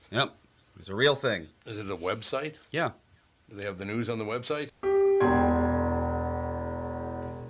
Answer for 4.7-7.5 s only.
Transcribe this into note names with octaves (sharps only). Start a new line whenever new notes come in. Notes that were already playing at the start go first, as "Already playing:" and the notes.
G4
E1 E2 G5 C6 G#6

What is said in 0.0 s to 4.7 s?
Yep, it's a real thing. Is it a website? Yeah, Do they have the news on the website?